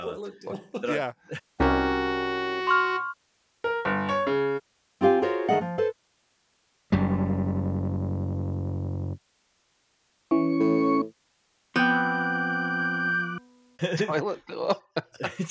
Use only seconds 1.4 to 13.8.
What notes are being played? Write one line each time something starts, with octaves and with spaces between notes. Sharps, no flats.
C2 C#4 F#4 G4 A#4
C6 C#6 F6
A#4
G1
C#5
C#3
C4 F4 G4 F5 G#5
F4 F#4 G#4 A#4 C5 C#5
D#3 A3 G#4 D#5 F#5
F3
A4 B4 C5
F#1 F#2 G3
E3 C#4 C#6
A2
F3 B3 C4 G5 D6 F#6 G6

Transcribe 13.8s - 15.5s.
Toilet door.